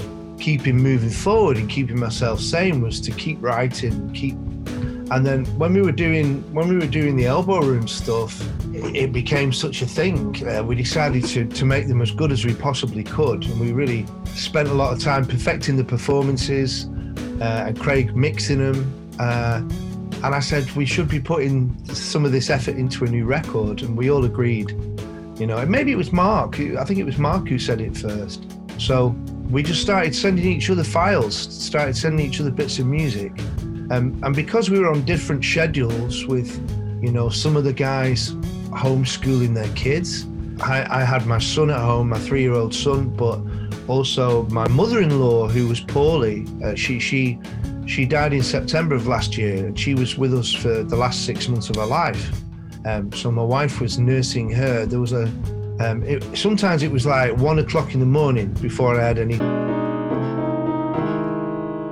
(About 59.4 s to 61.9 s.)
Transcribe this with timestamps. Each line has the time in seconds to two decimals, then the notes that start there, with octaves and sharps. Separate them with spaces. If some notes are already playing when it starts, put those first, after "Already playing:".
Already playing: B2 G#3 D4
59.68 D#4
60.10 C3 E3 A3 E4
60.38 D#4
60.66 D#4
60.94 D#3 G#3 E4